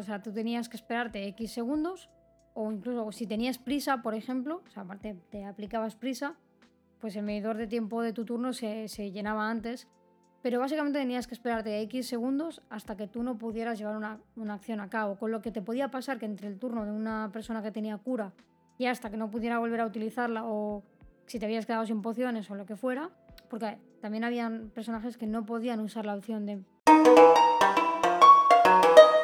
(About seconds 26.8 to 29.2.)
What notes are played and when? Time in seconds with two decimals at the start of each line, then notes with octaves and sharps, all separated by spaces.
26.87 D#4
27.05 B3
27.17 E3
27.36 A#5
27.61 G3
27.77 E4
28.03 F3
28.22 C#6
28.51 F5
28.65 F#3
28.83 E3
28.97 D#5